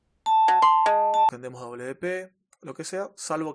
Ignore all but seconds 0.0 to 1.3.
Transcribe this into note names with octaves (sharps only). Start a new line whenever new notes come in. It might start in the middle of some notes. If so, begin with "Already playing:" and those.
A5
F#3
C6
G#3
A5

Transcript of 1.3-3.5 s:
que andemos WP, lo que sea, salvo